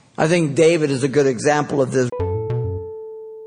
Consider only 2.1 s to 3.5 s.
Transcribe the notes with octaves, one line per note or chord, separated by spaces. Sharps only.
B4
F#2 A4
A2
B2
F#2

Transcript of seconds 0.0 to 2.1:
I think David is a good example of this.